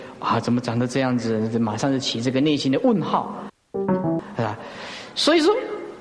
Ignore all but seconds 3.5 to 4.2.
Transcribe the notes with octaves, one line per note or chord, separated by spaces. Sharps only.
G3
F#3
E3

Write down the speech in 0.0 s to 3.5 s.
啊，怎么长得这样子？马上就起这个内心的问号，